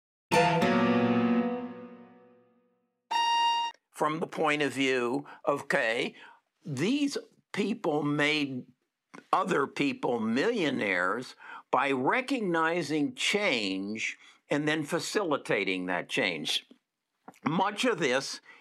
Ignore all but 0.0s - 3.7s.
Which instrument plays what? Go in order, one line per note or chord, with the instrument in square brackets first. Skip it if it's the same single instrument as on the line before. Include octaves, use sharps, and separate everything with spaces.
[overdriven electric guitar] E3 F3 [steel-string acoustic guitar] B4 A5 A#5 [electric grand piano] F5 D7 D#7
[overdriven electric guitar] A#2 [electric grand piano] F#3 [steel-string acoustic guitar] B3
[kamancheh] A#5